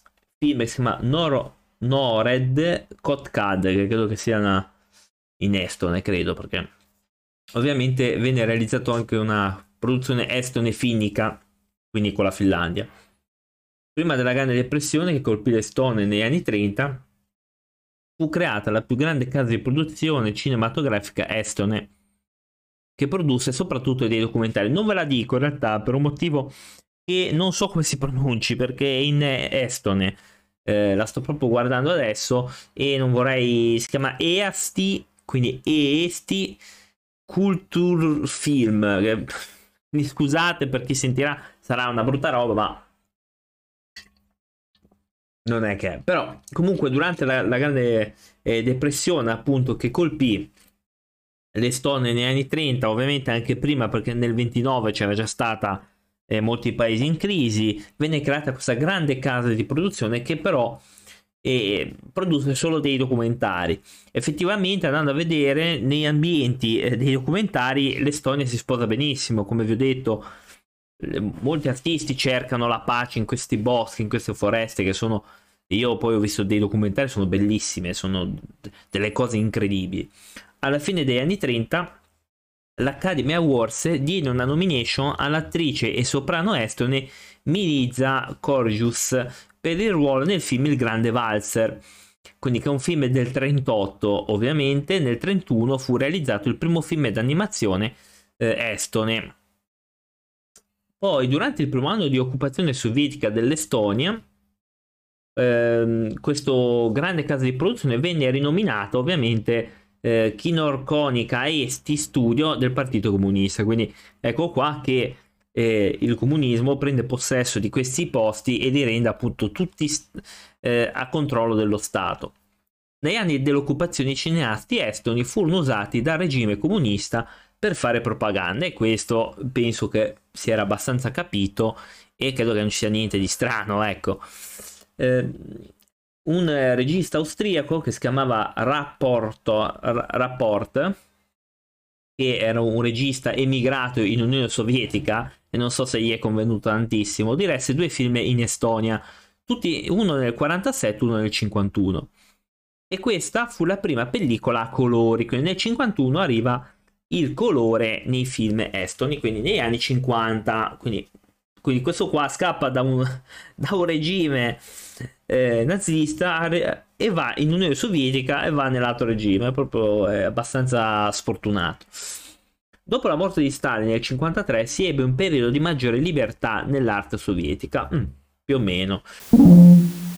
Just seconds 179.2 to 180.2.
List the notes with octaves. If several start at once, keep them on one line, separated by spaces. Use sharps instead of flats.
A#3
C#4
F3